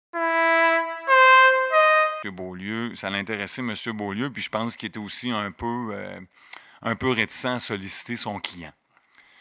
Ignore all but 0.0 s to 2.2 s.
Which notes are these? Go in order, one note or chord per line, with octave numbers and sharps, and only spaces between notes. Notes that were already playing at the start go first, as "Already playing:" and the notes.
E4
C5
D#5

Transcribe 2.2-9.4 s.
Beaulieu, ça l'intéressait M. Beaulieu, puis je pense qu'il était aussi un peu, un peu réticent à solliciter son client.